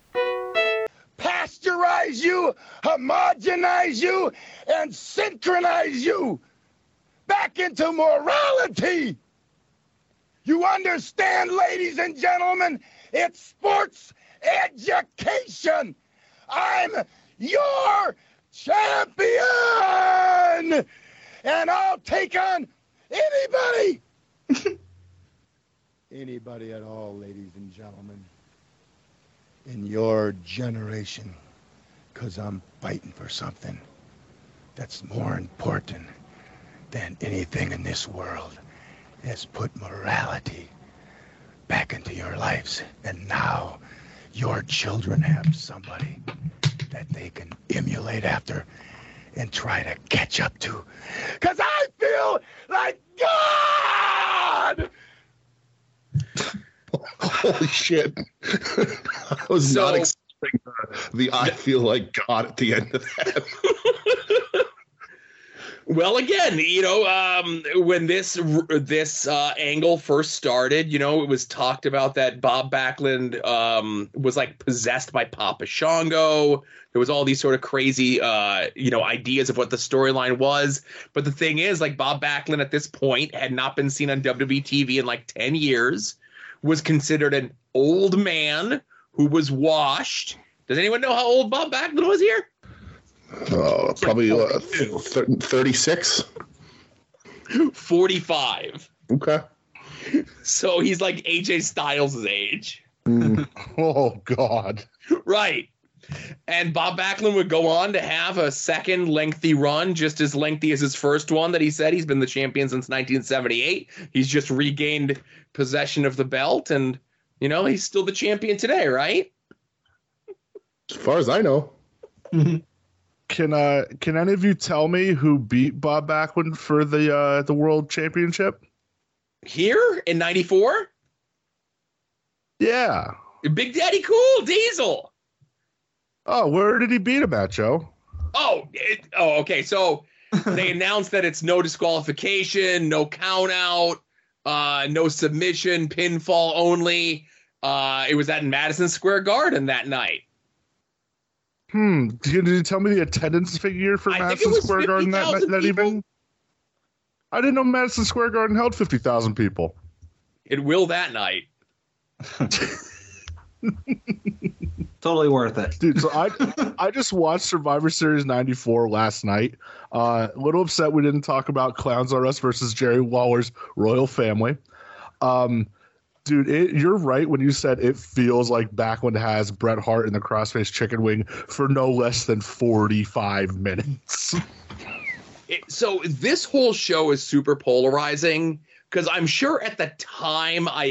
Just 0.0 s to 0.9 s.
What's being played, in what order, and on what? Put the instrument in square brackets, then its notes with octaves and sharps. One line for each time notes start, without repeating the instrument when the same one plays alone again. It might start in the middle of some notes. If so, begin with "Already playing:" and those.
[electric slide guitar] F#4 [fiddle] B4
[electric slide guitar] A4 [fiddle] E5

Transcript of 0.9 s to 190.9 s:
pasteurize you, homogenize you, and synchronize you back into morality. You understand, ladies and gentlemen? It's sports education. I'm your champion! And I'll take on anybody! anybody at all, ladies and gentlemen. In your generation. Because I'm fighting for something that's more important than anything in this world. Has put morality back into your lives. And now your children have somebody that they can emulate after and try to catch up to. Because I feel like God! Holy shit. I was not expecting the, the I feel like God at the end of that. Well, again, you know, um, when this this uh, angle first started, you know, it was talked about that Bob Backlund um, was like possessed by Papa Shango. There was all these sort of crazy, uh, you know, ideas of what the storyline was. But the thing is, like Bob Backlund at this point had not been seen on WWE TV in like ten years. Was considered an old man who was washed. Does anyone know how old Bob Backlund was here? Oh, probably uh, 36. 45. Okay. So he's like AJ Styles' age. oh God. Right. And Bob Backlund would go on to have a second lengthy run, just as lengthy as his first one that he said. He's been the champion since 1978. He's just regained possession of the belt, and, you know, he's still the champion today, right? As far as I know. Can uh can any of you tell me who beat Bob Backlund for the uh the world championship? Here in 94? Yeah. Big Daddy Cool, Diesel. Oh, where did he beat him at, Joe? Oh, it, oh, okay. So they announced that it's no disqualification, no count out, uh, no submission, pinfall only. Uh, it was at Madison Square Garden that night. Hmm. Did you tell me the attendance figure for I think it Madison was Square Garden that, 50,000 that evening? I didn't know Madison Square Garden held fifty thousand people. It will that night. Totally worth it. Dude, so I I just watched Survivor Series 94 last night. Uh, a little upset we didn't talk about Clowns R Us versus Jerry Lawler's Royal Family. Um, dude, it, you're right when you said it feels like back when it has Bret Hart in the crossface chicken wing for no less than 45 minutes. It, so this whole show is super polarizing because I'm sure at the time I